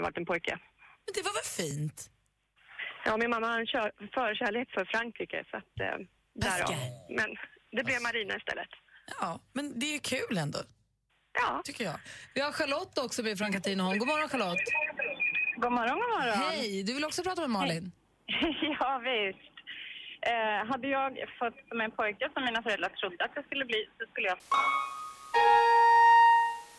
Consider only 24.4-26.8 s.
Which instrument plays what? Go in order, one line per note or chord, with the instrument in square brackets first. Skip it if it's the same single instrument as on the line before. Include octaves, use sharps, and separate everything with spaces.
[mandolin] C#6 D#6
[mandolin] A#4 G#5 [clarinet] A#5